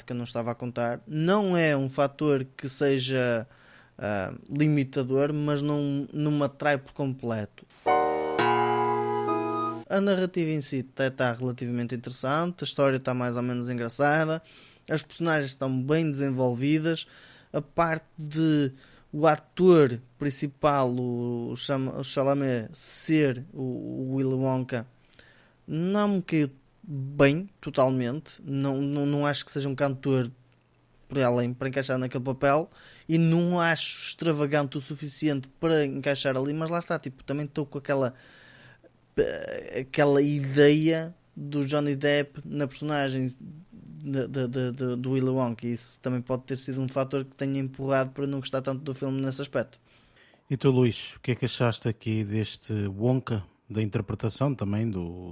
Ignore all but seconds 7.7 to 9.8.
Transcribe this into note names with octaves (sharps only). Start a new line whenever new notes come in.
D#2 D5 F#5 A#5 C6
A#2 G#4 B5
E4 D#6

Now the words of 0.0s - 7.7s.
que eu não estava a contar. Não é um fator que seja uh, limitador, mas não, não me atrai por completo.